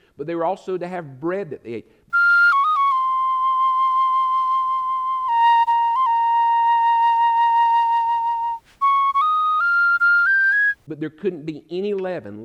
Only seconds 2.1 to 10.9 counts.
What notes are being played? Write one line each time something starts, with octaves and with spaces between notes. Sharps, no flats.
F6
C#6
D#6
C#6
C6
A#5
A#5
C6
A#5
C#6
C#6
D#6
F6
F6
G6
G#6